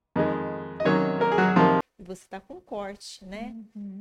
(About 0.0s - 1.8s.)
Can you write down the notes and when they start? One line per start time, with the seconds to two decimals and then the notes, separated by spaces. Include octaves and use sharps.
0.16 F2 D#3 G#3
0.80 D#5
0.85 C3 D#3 F#3 A#3 C#4 C#5
1.20 A#3 A#4
1.32 G#4
1.38 F#3 F#4
1.56 C3 D#3 F3 A#3 F4